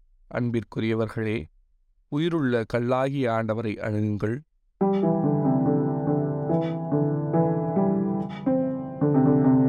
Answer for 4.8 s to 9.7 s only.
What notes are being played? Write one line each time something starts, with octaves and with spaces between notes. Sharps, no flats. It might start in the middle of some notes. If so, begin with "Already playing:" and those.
G3
E3
D3
C3
D3
D3
E3
D3
E3
G3
C4
D3
C3
D3
C3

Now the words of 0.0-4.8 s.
அன்பிற்குரியவர்களே உயிருள்ள கல்லாகிய ஆண்டவரை அணுகுங்கள்.